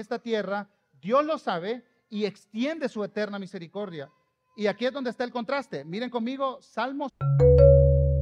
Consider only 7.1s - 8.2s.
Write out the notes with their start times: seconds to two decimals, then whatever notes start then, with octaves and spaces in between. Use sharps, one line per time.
7.21 C#3
7.39 D2 B4
7.58 C#3 C#5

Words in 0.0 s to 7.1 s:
esta tierra, Dios lo sabe y extiende su eterna misericordia. Y aquí es donde está el contraste. Miren conmigo Salmo